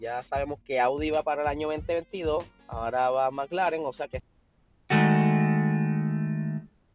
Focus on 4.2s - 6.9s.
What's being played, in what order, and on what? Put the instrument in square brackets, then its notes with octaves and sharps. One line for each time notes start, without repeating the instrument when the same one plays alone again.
[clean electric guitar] D#3 G#3 A3 F#4